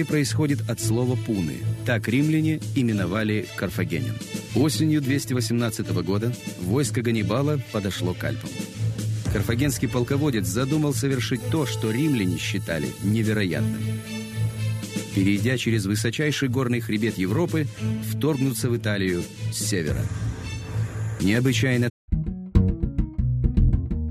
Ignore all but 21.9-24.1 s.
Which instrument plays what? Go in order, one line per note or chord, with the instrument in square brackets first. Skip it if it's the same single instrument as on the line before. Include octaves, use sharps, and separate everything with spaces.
[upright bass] D#3
F#3
F#2
E3
C#3
D#4
B1
B3
E1
F2
D#2